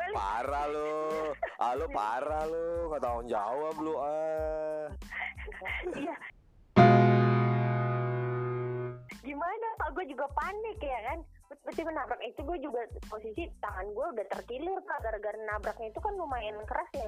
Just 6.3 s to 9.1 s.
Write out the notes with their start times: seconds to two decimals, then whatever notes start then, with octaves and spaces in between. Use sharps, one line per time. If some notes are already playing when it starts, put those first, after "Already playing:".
6.76 B2 G#3 F4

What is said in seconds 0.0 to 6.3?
parah lu. Ah lu parah lu, nggak tanggung jawab lu ah. iya